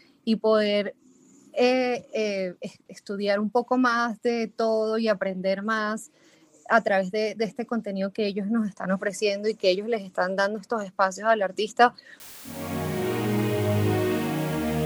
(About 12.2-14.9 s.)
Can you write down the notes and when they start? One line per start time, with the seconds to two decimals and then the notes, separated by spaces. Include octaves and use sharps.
12.42 F#2 D#3 A#3 C#4
12.76 A#2 G#3 D#4 F#4 A#4
13.09 A#2 G#3 D#4 G#4
13.42 G#2 D#3 G#3 D#4 F#4
13.76 F#3 A#3 D#4 F#4
14.10 D#3 A#3 C#4
14.44 D#2 D#3 A#3 D#4